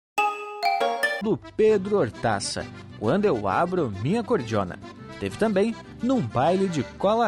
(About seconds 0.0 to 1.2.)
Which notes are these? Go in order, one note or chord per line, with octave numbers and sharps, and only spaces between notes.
G#4 E7
F5 G5
A#3 C#5
D5 A6